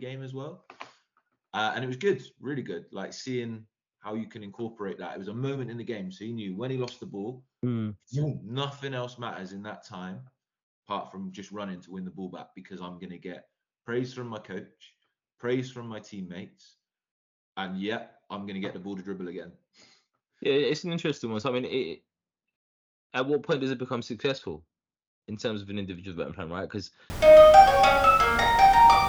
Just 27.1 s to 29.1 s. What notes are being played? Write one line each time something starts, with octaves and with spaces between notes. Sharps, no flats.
D#4
D#5
G5
C#5
C#4
E6
A#3
A#5
G5
A#5
D6